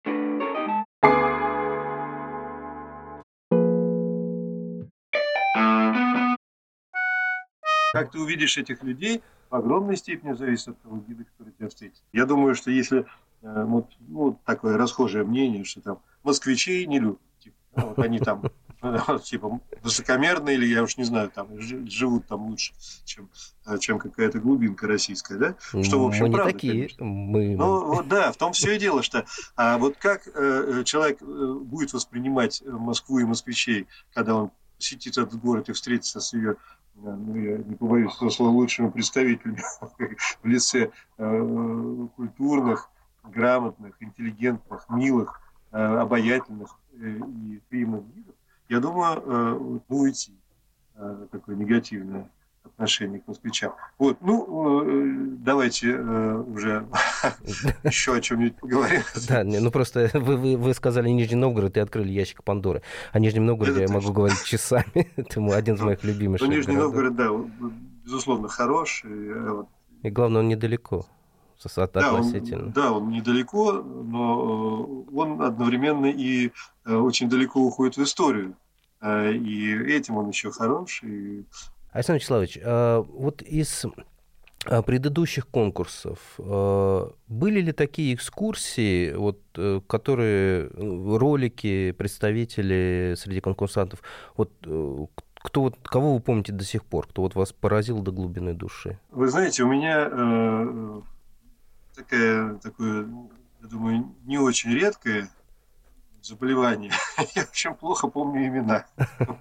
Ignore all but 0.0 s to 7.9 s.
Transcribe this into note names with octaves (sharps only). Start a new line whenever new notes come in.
A3 D4 F#4 B4
C#4 A4 A#4 C#5
B2 D#4 G4 D#5
G#3 A5
D2 B3 G#4 G#5 D6 C7
F3 A#3 G#4 B4
D5
G5
A2
B3
B3
F#5
D#5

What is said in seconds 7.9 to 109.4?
как ты увидишь этих людей, в огромной степени зависит от того гида, который тебя встретит. Я думаю, что если вот, ну, такое расхожее мнение, что там москвичей не любят, вот они там типа высокомерные или я уж не знаю, там жи- живут там лучше, чем, э, чем какая-то глубинка российская, да? Что, в общем, мы не правда, такие. конечно. Мы... Ну, вот да, в том все и дело, что а вот как э, человек э, будет воспринимать э, Москву и москвичей, когда он посетит этот город и встретится с ее, э, ну, я не побоюсь этого слова, лучшими представителями в лице э, культурных, грамотных, интеллигентных, милых, э, обаятельных э, и приемных гидов, я думаю, э, будет э, такое негативное отношение к москвичам. Вот, ну, э, давайте э, уже еще о чем-нибудь поговорим. Да, ну просто вы, вы, сказали Нижний Новгород и открыли ящик Пандоры. О Нижнем Новгороде я могу говорить часами. Это один из моих Ну, любимейших Нижний. Новгород, да, безусловно, хорош. э, И главное, он недалеко. От- Да, он, да, он недалеко, но э, он одновременно и э, очень далеко уходит в историю. Э, И этим он еще хорош. И Александр Вячеславович, вот из предыдущих конкурсов были ли такие экскурсии, вот, которые ролики, представители среди конкурсантов, вот кто вот, кого вы помните до сих пор, кто вот вас поразил до глубины души? Вы знаете, у меня такая, такое, я думаю, не очень редкое заболевание. Я, в общем, плохо помню имена.